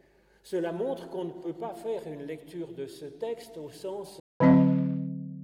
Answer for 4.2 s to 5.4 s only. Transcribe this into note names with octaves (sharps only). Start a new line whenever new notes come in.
D3 F#3 C4 D#5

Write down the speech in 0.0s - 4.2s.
Cela montre qu'on ne peut pas faire une lecture de ce texte au sens